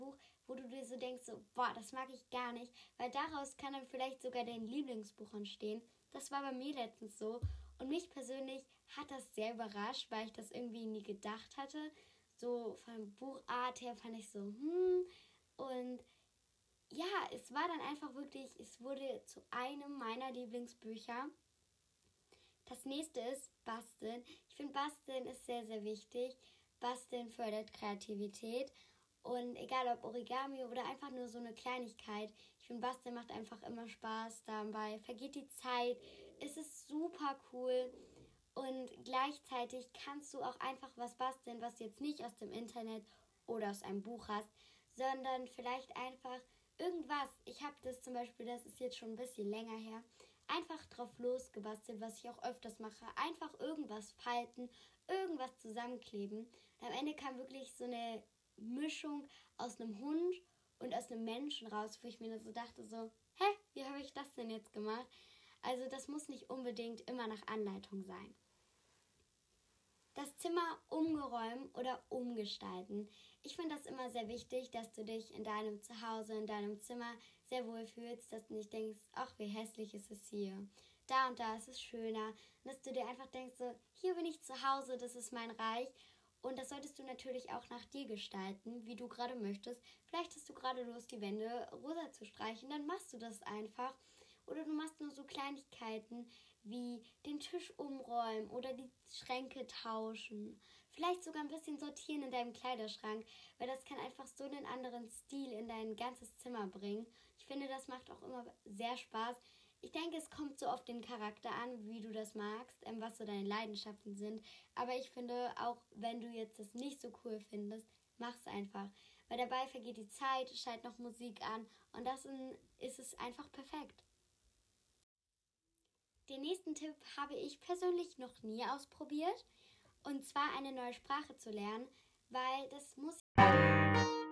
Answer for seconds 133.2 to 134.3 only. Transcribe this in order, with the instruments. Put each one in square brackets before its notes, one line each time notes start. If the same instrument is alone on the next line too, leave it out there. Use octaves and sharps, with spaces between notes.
[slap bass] G2 [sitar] F#3 B3 [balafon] G5 B5
[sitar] D#3 [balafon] C5
[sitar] A#4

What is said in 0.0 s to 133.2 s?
Buch, wo du dir so denkst, so, boah, das mag ich gar nicht, weil daraus kann dann vielleicht sogar dein Lieblingsbuch entstehen. Das war bei mir letztens so. Und mich persönlich hat das sehr überrascht, weil ich das irgendwie nie gedacht hatte. So von Buchart her fand ich so, hm. Und ja, es war dann einfach wirklich, es wurde zu einem meiner Lieblingsbücher. Das nächste ist Basteln. Ich finde, Basteln ist sehr, sehr wichtig. Basteln fördert Kreativität. Und egal ob Origami oder einfach nur so eine Kleinigkeit, ich finde, Basteln macht einfach immer Spaß. Dabei vergeht die Zeit, es ist super cool. Und gleichzeitig kannst du auch einfach was basteln, was du jetzt nicht aus dem Internet oder aus einem Buch hast, sondern vielleicht einfach irgendwas. Ich habe das zum Beispiel, das ist jetzt schon ein bisschen länger her, einfach drauf losgebastelt, was ich auch öfters mache. Einfach irgendwas falten, irgendwas zusammenkleben. Und am Ende kam wirklich so eine Mischung aus einem Hund und aus einem Menschen raus, wo ich mir so dachte, so, hä, wie habe ich das denn jetzt gemacht? Also das muss nicht unbedingt immer nach Anleitung sein. Das Zimmer umgeräumen oder umgestalten. Ich finde das immer sehr wichtig, dass du dich in deinem Zuhause, in deinem Zimmer sehr wohl fühlst, dass du nicht denkst, ach, wie hässlich ist es hier. Da und da ist es schöner. Und dass du dir einfach denkst, so, hier bin ich zu Hause, das ist mein Reich. Und das solltest du natürlich auch nach dir gestalten, wie du gerade möchtest. Vielleicht hast du gerade Lust, die Wände rosa zu streichen, dann machst du das einfach. Oder du machst nur so Kleinigkeiten wie den Tisch umräumen oder die Schränke tauschen. Vielleicht sogar ein bisschen sortieren in deinem Kleiderschrank, weil das kann einfach so einen anderen Stil in dein ganzes Zimmer bringen. Ich finde, das macht auch immer sehr Spaß. Ich denke, es kommt so auf den Charakter an, wie du das magst, ähm, was so deine Leidenschaften sind. Aber ich finde, auch wenn du jetzt das nicht so cool findest, mach's einfach. Weil dabei vergeht die Zeit, schalt noch Musik an und das ist es einfach perfekt. Den nächsten Tipp habe ich persönlich noch nie ausprobiert. Und zwar eine neue Sprache zu lernen. weil das muss